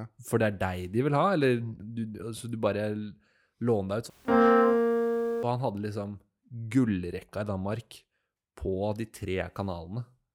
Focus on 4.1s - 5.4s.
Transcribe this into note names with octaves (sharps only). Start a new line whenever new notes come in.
A#3 C4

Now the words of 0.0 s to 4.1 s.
Ja. For det er deg de vil ha, eller du, så du bare låner deg ut.